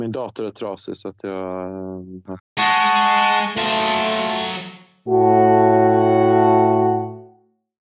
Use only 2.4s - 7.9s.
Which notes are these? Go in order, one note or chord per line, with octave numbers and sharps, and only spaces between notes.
G#3 F#5 A5 C#6
F#3 A3 F4 A5
A2 A3 F#4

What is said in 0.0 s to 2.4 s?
Min dator är trasig så att jag...